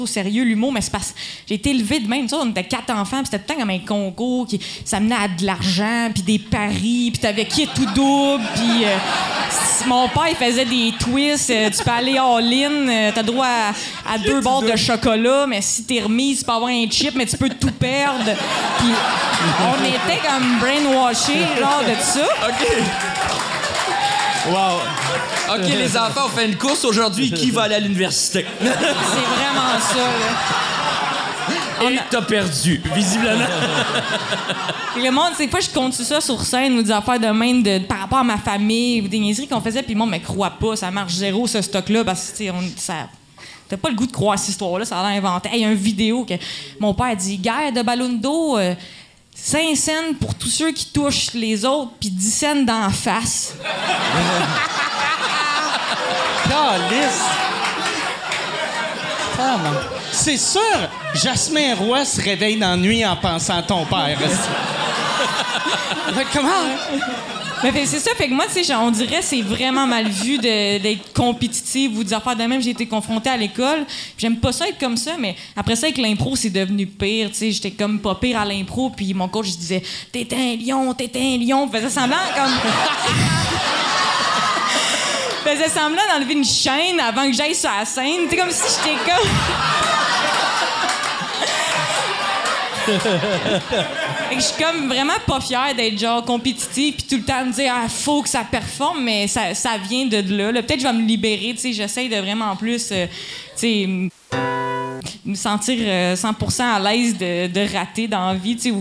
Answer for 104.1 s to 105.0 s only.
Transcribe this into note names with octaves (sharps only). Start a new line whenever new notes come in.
C3 B4